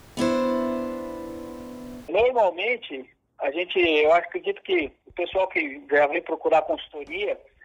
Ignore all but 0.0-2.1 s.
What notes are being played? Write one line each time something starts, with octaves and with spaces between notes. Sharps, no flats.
B3 D4 E4 C5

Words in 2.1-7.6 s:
normalmente, a gente, eu acredito que o pessoal que já vem procurar consultoria